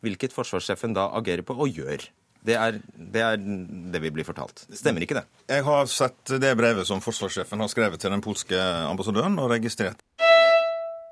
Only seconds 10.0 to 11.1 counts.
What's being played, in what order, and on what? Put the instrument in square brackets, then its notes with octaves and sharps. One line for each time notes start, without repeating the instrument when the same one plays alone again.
[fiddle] E5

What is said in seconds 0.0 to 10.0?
Hvilket forsvarssjefen da agerer på, og gjør. Det er, det er det vi blir fortalt. Stemmer ikke det? Jeg har sett det brevet som forsvarssjefen har skrevet til den polske ambassadøren, og registrert